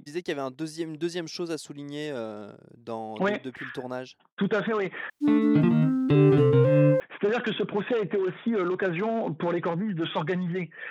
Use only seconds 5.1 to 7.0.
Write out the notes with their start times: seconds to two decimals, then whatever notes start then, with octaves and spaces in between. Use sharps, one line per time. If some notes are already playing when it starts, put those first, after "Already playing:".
5.21 D4
5.28 A3
5.42 D4
5.55 D#3
5.62 F3 A#3
5.71 D#3
5.83 C4
6.10 D3 G4 A4
6.32 D3
6.37 C3 A4
6.53 C3 A#4
6.64 D3 C5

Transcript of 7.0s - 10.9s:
C'est-à-dire que ce procès a été aussi euh, l'occasion pour les cordistes de s'organiser.